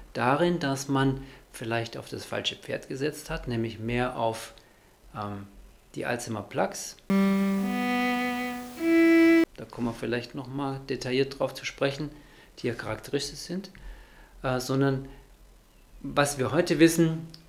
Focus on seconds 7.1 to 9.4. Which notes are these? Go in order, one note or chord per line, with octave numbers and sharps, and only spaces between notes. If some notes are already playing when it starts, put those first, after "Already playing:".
Already playing: G3
B3
E4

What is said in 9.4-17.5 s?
Da kommen wir vielleicht nochmal detailliert drauf zu sprechen, die ja charakteristisch sind. Äh, sondern was wir heute wissen,